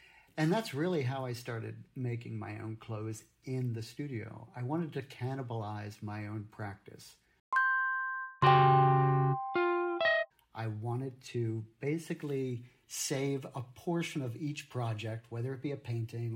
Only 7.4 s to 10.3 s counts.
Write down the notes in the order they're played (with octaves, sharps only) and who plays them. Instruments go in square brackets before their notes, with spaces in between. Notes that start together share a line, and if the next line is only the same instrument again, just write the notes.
[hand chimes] C6 G6
[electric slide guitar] C#3 F#4 G4 [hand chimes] G5 C6
[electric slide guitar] F4
D#5 E5